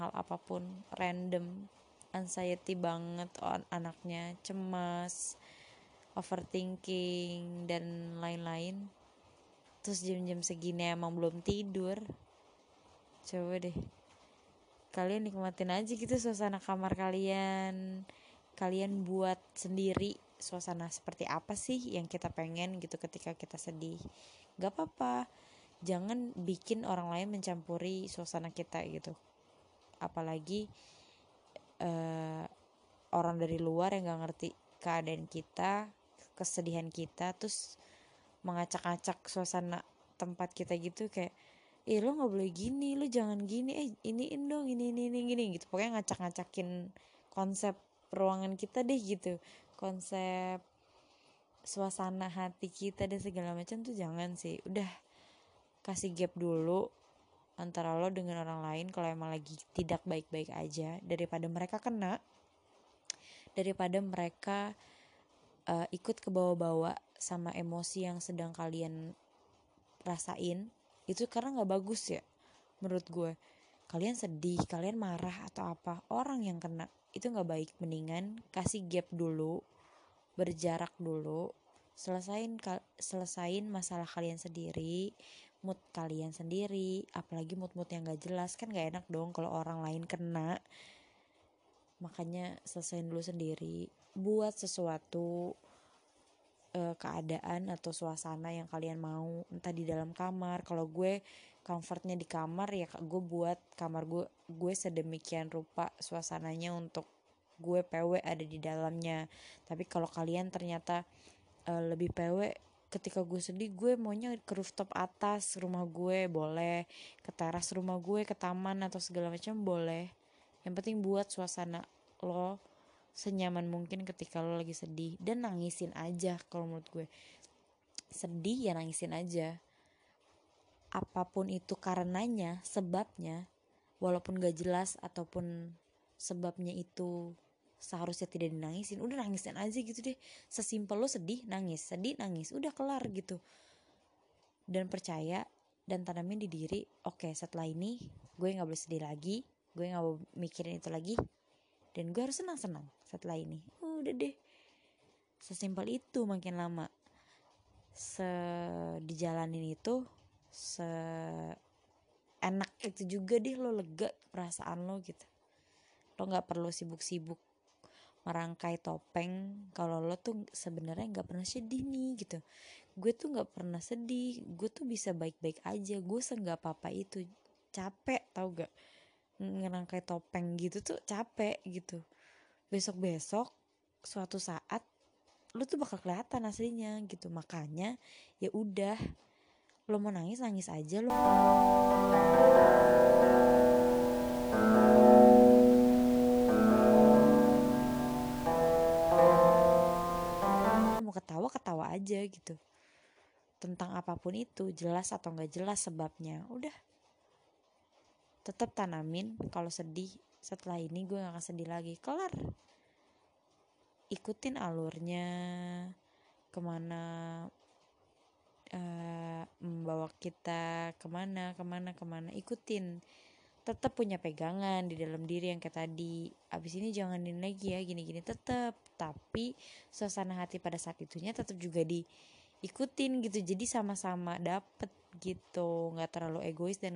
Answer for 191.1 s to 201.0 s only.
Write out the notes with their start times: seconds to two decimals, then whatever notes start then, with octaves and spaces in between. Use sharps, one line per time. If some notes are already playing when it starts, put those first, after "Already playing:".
Already playing: B3 D4
191.25 G3
191.90 G3
192.12 E3
192.33 C3
192.55 B2
193.22 B2
194.52 A2
194.74 B2
194.95 B2
196.48 A2
196.70 B2
196.93 D3
197.14 D3
198.46 E3
199.11 F3
199.18 E3
199.26 F3
200.42 G3
200.64 A3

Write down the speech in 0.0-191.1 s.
hal apa pun random anxiety banget anaknya cemas overthinking dan lain-lain. Terus jam-jam segini emang belum tidur. Coba deh kalian nikmatin aja gitu suasana kamar kalian. Kalian buat sendiri suasana seperti apa sih yang kita pengen gitu ketika kita sedih. Gak apa-apa jangan bikin orang lain mencampuri suasana kita gitu. Apalagi uh, orang dari luar yang gak ngerti keadaan kita kesedihan kita terus mengacak-acak suasana tempat kita gitu kayak eh lo nggak boleh gini lo jangan gini eh iniin dong ini ini ini gini gitu. Pokoknya ngacak-ngacakin konsep ruangan kita deh gitu. Konsep suasana hati kita dan segala macam tuh jangan sih. Udah kasih gap dulu antara lo dengan orang lain kalau emang lagi tidak baik-baik aja. Daripada mereka kena daripada mereka uh, ikut ke bawah-bawah sama emosi yang sedang kalian rasain itu karena nggak bagus ya menurut gue. Kalian sedih kalian marah atau apa orang yang kena itu nggak baik. Mendingan kasih gap dulu berjarak dulu selesain selesain masalah kalian sendiri mood kalian sendiri apalagi mood-mood yang gak jelas kan gak enak dong kalau orang lain kena. Makanya selesain dulu sendiri buat sesuatu uh, keadaan atau suasana yang kalian mau entah di dalam kamar. Kalau gue comfortnya di kamar ya gue buat kamar gue gue sedemikian rupa suasananya untuk gue PW ada di dalamnya. Tapi kalau kalian ternyata uh, lebih PW ketika gue sedih gue maunya ke rooftop atas rumah gue boleh. Ke teras rumah gue ke taman atau segala macam boleh. Yang penting buat suasana lo senyaman mungkin ketika lo lagi sedih. Dan nangisin aja kalau menurut gue. Sedih ya nangisin aja. Apa pun itu karenanya sebabnya walaupun gak jelas ataupun sebabnya itu seharusnya tidak dinangisin. Udah nangisin aja gitu deh. Sesimpel lo sedih nangis. Sedih nangis. Udah kelar gitu. Dan percaya dan tanamin di diri oke okay, setelah ini gue nggak boleh sedih lagi. Gue nggak mau mikirin itu lagi. Dan gue harus senang-senang setelah ini. Udah deh. Sesimpel itu makin lama. Se dijalanin itu se enak itu juga deh lo lega perasaan lo gitu. Lo nggak perlu sibuk-sibuk merangkai topeng kalau lo tuh sebenarnya nggak pernah sedih nih gitu. Gue tuh nggak pernah sedih gue tuh bisa baik-baik aja gue seenggak apa-apa itu. Capek tau gak ngerangkai topeng gitu tuh capek gitu. Besok-besok suatu saat lu tuh bakal kelihatan aslinya gitu. Makanya ya udah lo mau nangis nangis aja lo